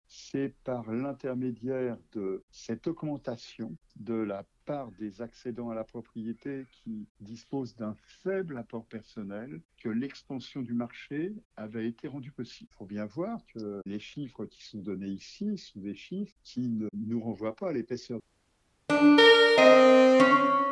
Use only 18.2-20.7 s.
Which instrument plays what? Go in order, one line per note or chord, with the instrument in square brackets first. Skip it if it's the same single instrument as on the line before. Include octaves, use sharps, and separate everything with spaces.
[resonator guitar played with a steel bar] D4
[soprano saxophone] A#4
[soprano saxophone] C4 [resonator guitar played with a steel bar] D#5
[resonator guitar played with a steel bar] C#4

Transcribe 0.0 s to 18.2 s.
c'est par l'intermédiaire de cette augmentation de la part des accédants à la propriété qui disposent d'un faible apport personnel que l'expansion du marché avait été rendue possible. Il faut bien voir que les chiffres qui sont donnés ici sont des chiffres qui ne nous renvoient pas à l'épaisseur